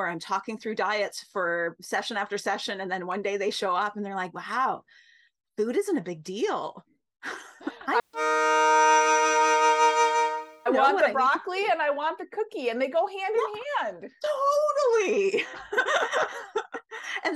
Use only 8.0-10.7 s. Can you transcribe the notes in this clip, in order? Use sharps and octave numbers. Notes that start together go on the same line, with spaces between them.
D#4 A#4